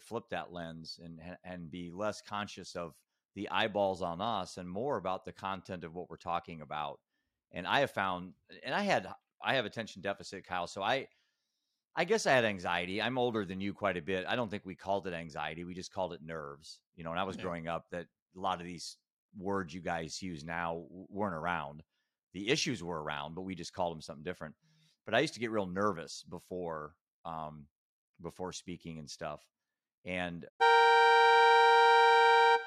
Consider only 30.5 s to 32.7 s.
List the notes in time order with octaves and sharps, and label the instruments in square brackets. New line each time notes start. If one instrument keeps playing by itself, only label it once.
[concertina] A#4 G5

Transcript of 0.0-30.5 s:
flip that lens and and be less conscious of the eyeballs on us and more about the content of what we're talking about. And I have found, and I had, I have attention deficit, Kyle. So I, I guess I had anxiety. I'm older than you quite a bit. I don't think we called it anxiety. We just called it nerves. You know, when I was yeah. growing up, that a lot of these words you guys use now weren't around. The issues were around, but we just called them something different. But I used to get real nervous before um, before speaking and stuff. And